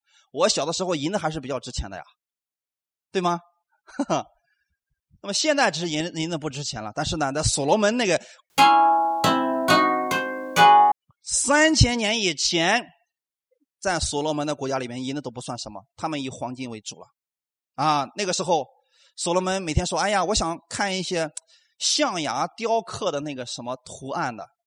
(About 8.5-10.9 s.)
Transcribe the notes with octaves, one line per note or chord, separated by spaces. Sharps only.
C#4 E4 G#5 C6
C4 E4 E5
D#4 F#4
C5
F#4 G#4 B4 D5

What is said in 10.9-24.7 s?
三千年以前，在所罗门的国家里面，银子都不算什么，他们以黄金为主了。啊，那个时候。所罗门每天说：“哎呀，我想看一些象牙雕刻的那个什么图案的。